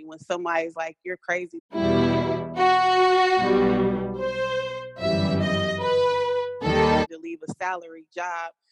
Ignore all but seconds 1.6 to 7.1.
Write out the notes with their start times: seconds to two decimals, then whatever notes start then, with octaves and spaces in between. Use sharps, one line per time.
1.75 E2 B2 G3 E4
2.57 F#4
3.38 B1 B2 G3
4.19 C5
5.00 G1 F#2 E3 G3 E5
5.41 D#5
5.81 B4
6.63 D#2 D#3 G3 A4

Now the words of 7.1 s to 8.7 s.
to leave a salary job